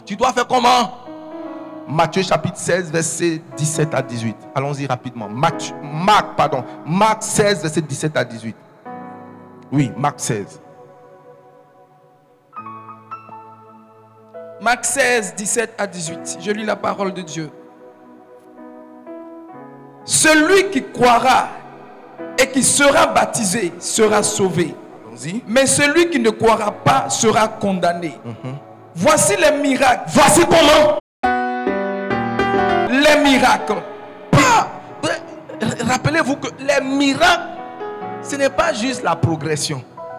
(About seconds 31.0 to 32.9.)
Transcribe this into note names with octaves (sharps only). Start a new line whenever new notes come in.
B3 F#4
G3
A#2 G4
G4
G3 F#4
F4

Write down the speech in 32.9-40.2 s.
Les miracles. Pas- Rappelez-vous que les miracles, ce n'est pas juste la progression.